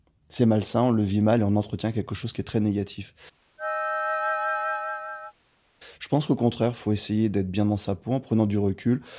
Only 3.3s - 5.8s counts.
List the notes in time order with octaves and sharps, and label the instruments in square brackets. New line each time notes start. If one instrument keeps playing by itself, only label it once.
[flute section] D#5 G#5 E6 G6